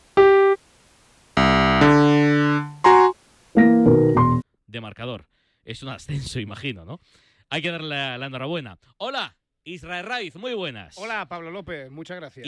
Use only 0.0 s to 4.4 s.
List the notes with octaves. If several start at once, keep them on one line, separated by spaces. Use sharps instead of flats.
G4
C2
D3
F#4 G#5 A#5 C6
E3 A#3 A#6
B1 D#3 B3 A#4
E1 C6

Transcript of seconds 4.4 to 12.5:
de marcador. Es un ascenso, imagino, ¿no? Hay que darle la, la enhorabuena. Hola, Israel Raiz, muy buenas. Hola, Pablo López, muchas gracias.